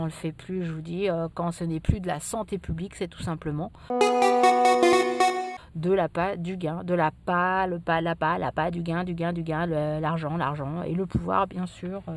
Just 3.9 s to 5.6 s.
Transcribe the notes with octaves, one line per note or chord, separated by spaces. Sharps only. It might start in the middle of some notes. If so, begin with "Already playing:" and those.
Already playing: B3
G#4
G4
F#4
F#4
F4
F#4
F#4